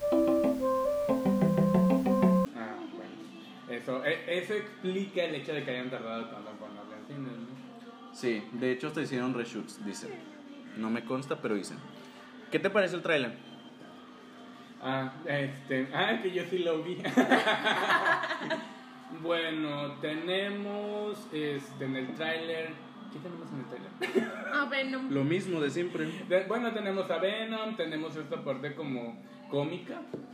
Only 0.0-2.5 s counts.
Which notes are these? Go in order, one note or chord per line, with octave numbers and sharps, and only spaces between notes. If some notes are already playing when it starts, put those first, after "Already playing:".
Already playing: D5
C4 E4
C4 E4
A3 C4
C5
D5
A3 C4 C5
G3 B3
E3 G3
E3 G3
F#3 A3
A3 C4
G3 B3 C5
F#3 A3